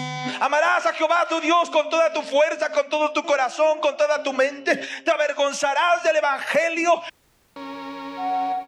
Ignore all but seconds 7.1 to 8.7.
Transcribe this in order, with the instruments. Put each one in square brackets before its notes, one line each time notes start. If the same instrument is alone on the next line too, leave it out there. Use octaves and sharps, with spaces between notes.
[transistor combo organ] C#4 A#4
[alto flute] F#5